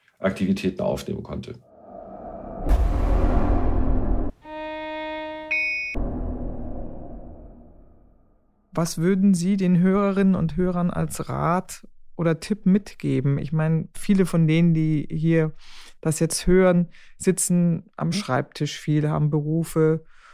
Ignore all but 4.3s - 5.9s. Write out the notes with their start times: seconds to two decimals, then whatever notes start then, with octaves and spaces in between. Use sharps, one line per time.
4.45 D#4
5.51 C#7 D#7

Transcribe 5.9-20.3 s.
Was würden Sie den Hörerinnen und Hörern als Rat oder Tipp mitgeben? Ich meine, viele von denen, die hier das jetzt hören, sitzen am Schreibtisch viel, haben Berufe,